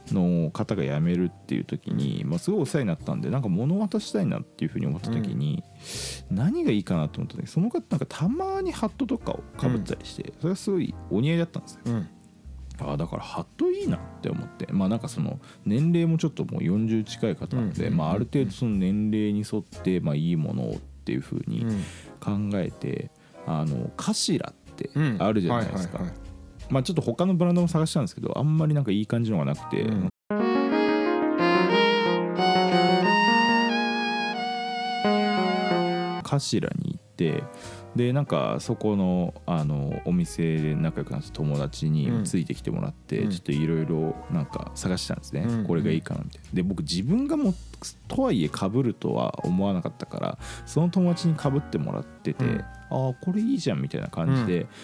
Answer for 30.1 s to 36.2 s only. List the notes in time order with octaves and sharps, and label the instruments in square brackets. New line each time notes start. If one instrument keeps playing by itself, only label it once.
[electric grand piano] G#3
[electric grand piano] A#3 [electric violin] F#4
[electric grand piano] C#4
[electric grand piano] D#4 [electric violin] G#4
[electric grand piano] D#4
F4
D#4
[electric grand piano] F3 [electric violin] F4
[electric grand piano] F#3
[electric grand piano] G#3 [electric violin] A#4
[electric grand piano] F3
[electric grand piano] F#3 [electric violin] F#5
[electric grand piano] F#3
[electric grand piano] F3 [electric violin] F#5
[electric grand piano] F#3
[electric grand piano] G#3 [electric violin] A#5
[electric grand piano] A#3
A#3
[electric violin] G#5
F#5
[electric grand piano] G#3
F#3
F3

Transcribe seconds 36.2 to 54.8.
カシラに行ってでなんかそこのあのお店で仲良くなった友達にうん。ついてきてもらって、うん。ちょっといろいろなんか探したんですね、うん。これがいいかなみたいな。で僕自分がもとはいえかぶるとは思わなかったからその友達にかぶってもらってて、うん。ああこれいいじゃんみたいな感じで